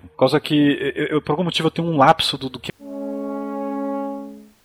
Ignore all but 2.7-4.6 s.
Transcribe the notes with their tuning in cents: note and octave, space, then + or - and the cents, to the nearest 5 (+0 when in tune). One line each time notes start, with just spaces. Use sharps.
G#3 +40 C#4 +0